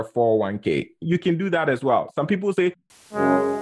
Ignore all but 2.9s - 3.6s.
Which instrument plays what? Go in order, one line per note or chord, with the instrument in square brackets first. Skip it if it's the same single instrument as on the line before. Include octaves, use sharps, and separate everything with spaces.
[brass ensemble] F#2 C#3 G#3